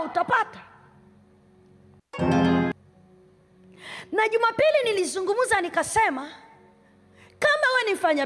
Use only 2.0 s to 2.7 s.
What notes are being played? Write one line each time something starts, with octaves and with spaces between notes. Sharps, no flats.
C#5
F2 C3 F3 G#3 C4 C5
F4
G#4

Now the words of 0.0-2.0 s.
utapata.